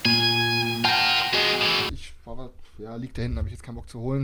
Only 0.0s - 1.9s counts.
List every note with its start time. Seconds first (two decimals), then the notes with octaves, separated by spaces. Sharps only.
0.05 A#2 G#5
0.85 F4 A#4 F#5 G5 A5
1.33 G#3 B3 F#4 G#4 D#5
1.61 A2 E3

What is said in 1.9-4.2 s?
Ich war, ja, liegt da hinten, habe ich jetzt keinen Bock zu holen.